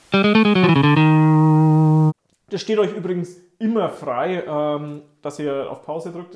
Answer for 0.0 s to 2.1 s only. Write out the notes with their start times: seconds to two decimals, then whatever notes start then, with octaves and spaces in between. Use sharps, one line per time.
0.14 G3
0.24 G#3
0.35 A3
0.45 G#3
0.55 F#3
0.64 F3
0.69 E3
0.76 C#3
0.83 D3
0.97 D#3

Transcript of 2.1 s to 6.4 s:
Das steht euch übrigens immer frei, ähm, dass ihr auf Pause drückt.